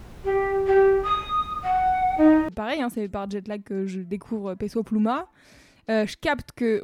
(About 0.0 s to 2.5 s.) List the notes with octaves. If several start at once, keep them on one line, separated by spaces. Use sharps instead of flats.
G4
G4
D#6
F#5
D#4